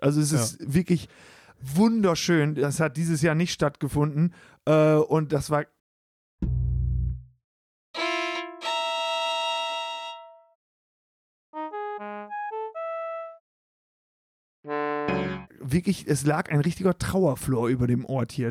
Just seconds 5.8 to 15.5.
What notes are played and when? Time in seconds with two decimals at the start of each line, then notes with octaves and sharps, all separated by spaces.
6.42 B1 F2
7.94 E4 F4
8.61 E5 A#5
11.55 D#4
11.72 G#4
11.99 G#3
12.30 G#5
12.52 A4
12.75 E5
14.67 D3
15.08 C#2 F#3 D#7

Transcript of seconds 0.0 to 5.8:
Also es Ja. ist wirklich wunderschön. Das hat dieses Jahr nicht stattgefunden. Äh, und das war